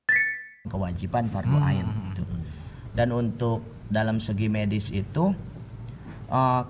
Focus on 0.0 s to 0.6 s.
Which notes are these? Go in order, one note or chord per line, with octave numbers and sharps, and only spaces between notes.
A6 B6 C#7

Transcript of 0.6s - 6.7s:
kewajiban fardu Hmm, ain hmm, itu. Dan untuk dalam segi medis itu eh,